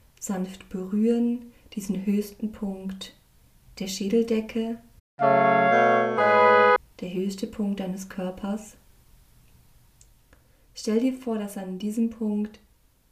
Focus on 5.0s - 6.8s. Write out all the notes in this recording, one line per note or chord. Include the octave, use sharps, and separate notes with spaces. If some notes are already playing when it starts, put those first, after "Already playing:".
C#3 F#3 A3 C#5 F5
B2 A3
A2 G#3 G#4 B4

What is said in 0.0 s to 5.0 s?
sanft berühren, diesen höchsten Punkt der Schädeldecke,